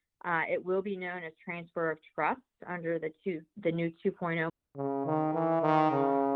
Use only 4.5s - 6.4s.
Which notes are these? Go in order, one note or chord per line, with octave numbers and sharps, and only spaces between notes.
C#3
D#3
E3
D#3
C#3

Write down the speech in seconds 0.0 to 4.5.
Uh, it will be known as transfer of trust under the two, the new 2.0